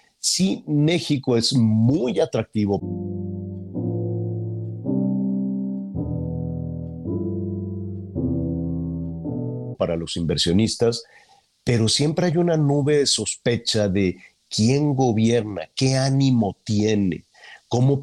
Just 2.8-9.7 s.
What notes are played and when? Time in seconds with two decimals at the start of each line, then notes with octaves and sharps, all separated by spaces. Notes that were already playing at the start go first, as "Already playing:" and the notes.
Already playing: G2 F3 B3 D4
3.73 A2 F3 B3 D4
4.84 C3 G3 D4
5.94 E2 B2 B3 D4
7.05 G2 F3 A3 E4
8.15 E2 C3 E3 B3
9.25 B2 A3 D4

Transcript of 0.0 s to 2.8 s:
Sí, México es muy atractivo